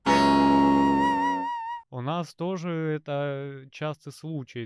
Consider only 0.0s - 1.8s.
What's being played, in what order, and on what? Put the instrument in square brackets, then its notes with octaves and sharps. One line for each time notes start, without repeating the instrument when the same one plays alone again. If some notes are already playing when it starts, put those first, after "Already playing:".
[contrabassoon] C#2 [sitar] F#2 B3 C#4 [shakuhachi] A#5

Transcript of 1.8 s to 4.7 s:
У нас тоже это частый случай.